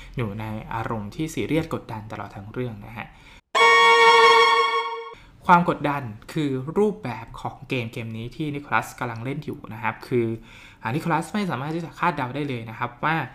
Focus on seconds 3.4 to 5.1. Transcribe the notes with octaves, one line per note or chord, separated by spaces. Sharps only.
A#4 C#6